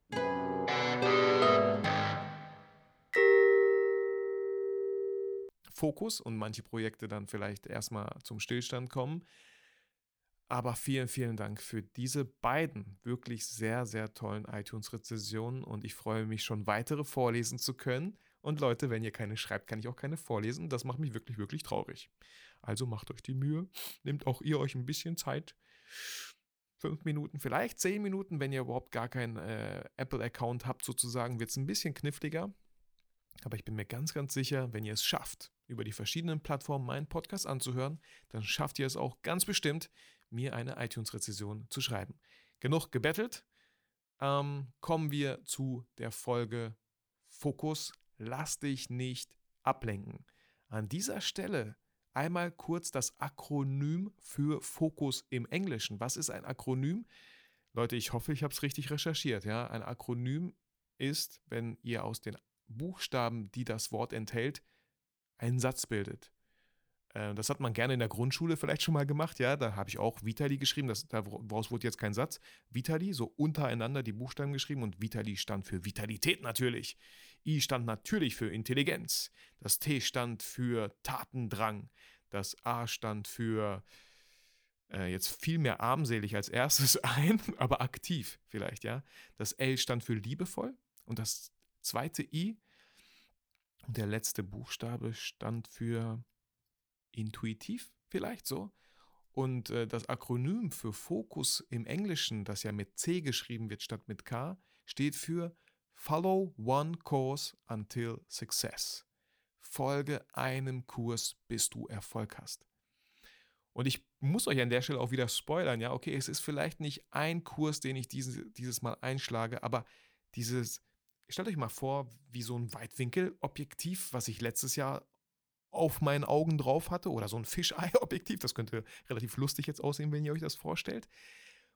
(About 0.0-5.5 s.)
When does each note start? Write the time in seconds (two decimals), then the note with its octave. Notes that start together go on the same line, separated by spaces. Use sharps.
0.12 F#2 C3 G#4 B4
0.68 B2 B3 D5 F#5
1.02 D4 G4 G#4 C5
1.42 G#2 A#3 B4 E5 D#6
1.84 G#2 D#3 G#3 G5
3.14 G4 A#4 A#6 B6